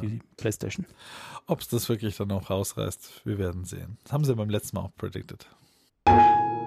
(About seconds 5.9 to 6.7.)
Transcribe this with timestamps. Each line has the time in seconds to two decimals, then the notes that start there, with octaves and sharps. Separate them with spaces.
6.07 G#5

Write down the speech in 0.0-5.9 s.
die Playstation. Ob es das wirklich dann auch rausreißt, wir werden sehen. Das haben sie beim letzten Mal auch predicted.